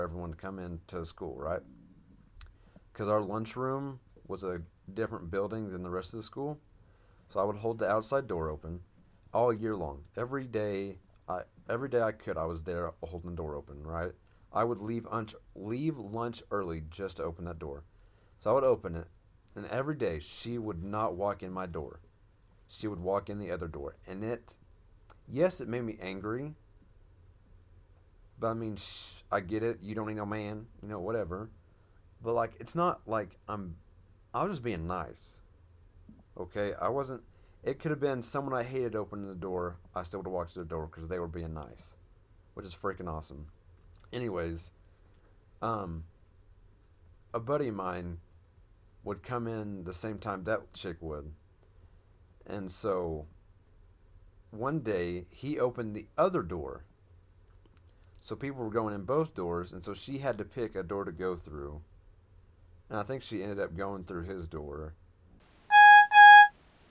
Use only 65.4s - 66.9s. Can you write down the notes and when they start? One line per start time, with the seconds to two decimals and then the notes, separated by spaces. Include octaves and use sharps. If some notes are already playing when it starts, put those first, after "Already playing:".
65.72 G#5
66.13 G#5